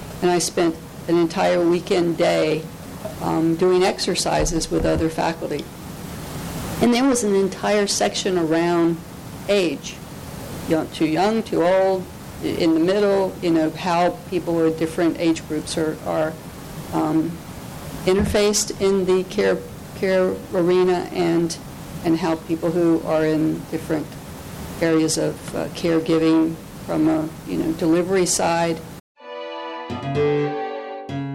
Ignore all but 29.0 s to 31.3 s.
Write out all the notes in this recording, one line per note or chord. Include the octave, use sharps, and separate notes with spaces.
B3 E4 B4 D5 A5
B2
C#3
D3 B3 D4 G4 C#5
C#3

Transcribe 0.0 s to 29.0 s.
and I spent an entire weekend day um, doing exercises with other faculty. And there was an entire section around age, young, too young, too old, in the middle, you know, how people of different age groups are, are um, interfaced in the care, care arena and, and how people who are in different areas of uh, caregiving from a, you know, delivery side